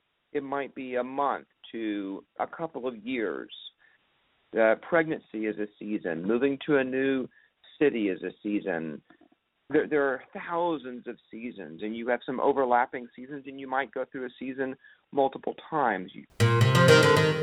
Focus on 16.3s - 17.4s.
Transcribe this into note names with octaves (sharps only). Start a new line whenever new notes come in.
A#2
C3
F3
D#3
D3
D#3